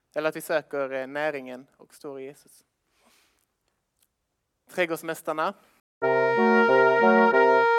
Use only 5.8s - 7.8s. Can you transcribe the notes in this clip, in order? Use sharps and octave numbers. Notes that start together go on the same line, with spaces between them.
C3 A#4
F#3 A3
C3
F#3 A3
C3 A#4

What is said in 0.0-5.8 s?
eller att vi söker eh, näringen och står i Jesus. Trädgårdsmästarna